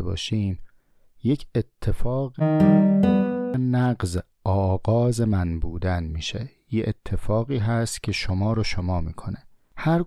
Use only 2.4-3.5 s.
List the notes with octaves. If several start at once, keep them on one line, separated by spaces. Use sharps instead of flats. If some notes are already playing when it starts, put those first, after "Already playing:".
Already playing: D#3
G3
B3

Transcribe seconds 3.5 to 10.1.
نقض آغاز من بودن میشه. یه اتفاقی هست که شما رو شما می‌کنه. هر